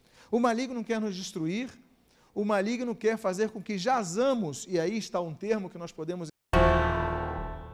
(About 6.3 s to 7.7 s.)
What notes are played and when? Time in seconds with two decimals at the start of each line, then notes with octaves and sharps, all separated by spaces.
6.53 D#1 E3 F3 A3 F#4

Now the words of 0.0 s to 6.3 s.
o maligno quer nos destruir, o maligno quer fazer com que jazamos, e aí está um termo que nós podemos